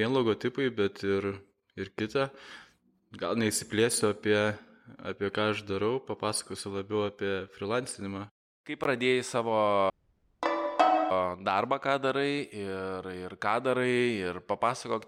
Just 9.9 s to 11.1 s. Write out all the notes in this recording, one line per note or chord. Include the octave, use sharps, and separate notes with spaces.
E4 D5
D#4 E5 F#5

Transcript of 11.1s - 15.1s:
darbą, ką darai ir, ir ką darai ir papasakok